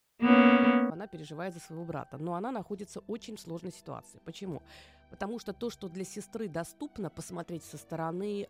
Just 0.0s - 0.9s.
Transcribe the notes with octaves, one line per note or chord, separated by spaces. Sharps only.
A#3 B3 C#4